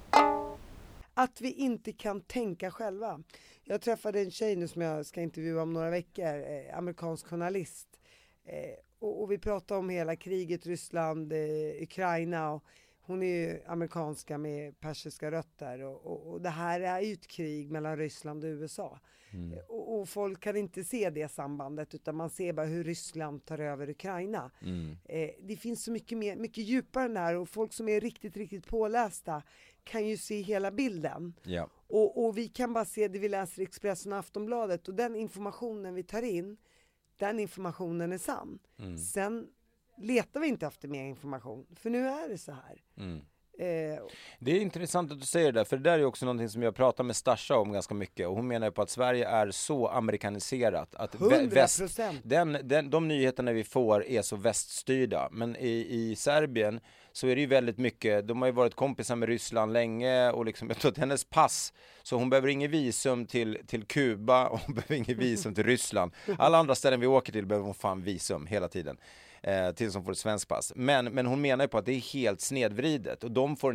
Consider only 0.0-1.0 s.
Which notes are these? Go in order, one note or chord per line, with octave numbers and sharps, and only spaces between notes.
G#3 D4 G#4